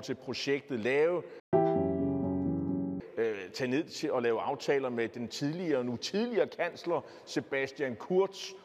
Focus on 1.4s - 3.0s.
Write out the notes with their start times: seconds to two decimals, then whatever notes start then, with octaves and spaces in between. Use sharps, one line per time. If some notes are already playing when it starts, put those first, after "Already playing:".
1.53 E3 E4 G4
1.76 F#2
1.99 C#3
2.23 F#2
2.46 E3
2.69 F#2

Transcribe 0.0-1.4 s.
til projektet, lave,